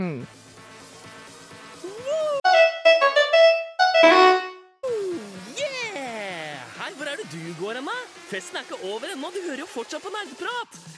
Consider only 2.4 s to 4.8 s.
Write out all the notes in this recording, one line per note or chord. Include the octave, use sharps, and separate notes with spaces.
F#5
E5
E5
C#5
D5
E5
F#5
E5
E4
F#4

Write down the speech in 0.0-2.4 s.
Mm.